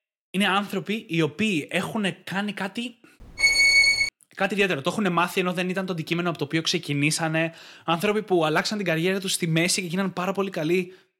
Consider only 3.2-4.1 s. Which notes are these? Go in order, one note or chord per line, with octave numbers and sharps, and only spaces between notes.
C#7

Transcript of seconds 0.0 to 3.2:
είναι άνθρωποι οι οποίοι έχουν κάνει κάτι,